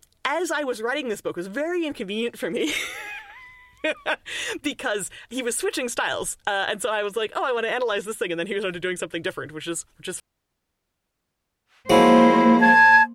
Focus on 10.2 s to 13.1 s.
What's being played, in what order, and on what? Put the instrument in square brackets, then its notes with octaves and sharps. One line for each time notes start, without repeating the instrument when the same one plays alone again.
[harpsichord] F3 F#3 G#3 [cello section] A#3 C5 [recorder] E4
[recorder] A5 [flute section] G#6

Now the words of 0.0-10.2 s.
as i was writing this book it was very inconvenient for me because he was switching styles, uh, and so I was like, "Oh, I want to analyze this thing," and then he was started doing something different, which is which is